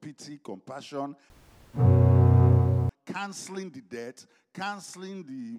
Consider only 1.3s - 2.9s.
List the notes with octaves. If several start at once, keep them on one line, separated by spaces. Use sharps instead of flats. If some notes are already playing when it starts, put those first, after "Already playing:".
F#2 B2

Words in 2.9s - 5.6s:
canceling the debt, canceling the